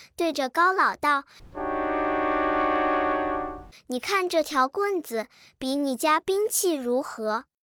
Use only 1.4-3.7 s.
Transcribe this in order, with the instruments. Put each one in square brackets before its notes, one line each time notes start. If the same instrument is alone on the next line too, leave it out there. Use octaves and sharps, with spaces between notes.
[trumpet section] D4 D#4 F#4 G4 C#5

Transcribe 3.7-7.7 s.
：“你看这条棍子，比你家兵器如何？